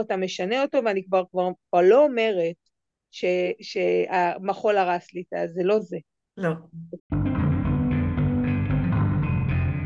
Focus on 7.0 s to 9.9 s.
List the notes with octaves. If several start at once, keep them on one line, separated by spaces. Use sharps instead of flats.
G1 D4
C4
F2 D3 G#3
C4
G1 B3
F2 D3
G1 B3
G2 D3
G1 C4
F3
G2 D3 D#3
D#3
F1 D3
F2 C3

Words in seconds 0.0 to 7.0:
אתה משנה אותו, ואני כבר, כבר, כבר לא אומרת ש, שהמחול הרס לי, זה לא זה. לא. זה